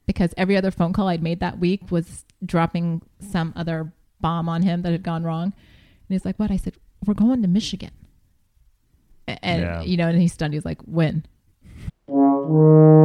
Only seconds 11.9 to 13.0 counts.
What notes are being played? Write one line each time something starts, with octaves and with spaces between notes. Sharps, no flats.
C#3
D#3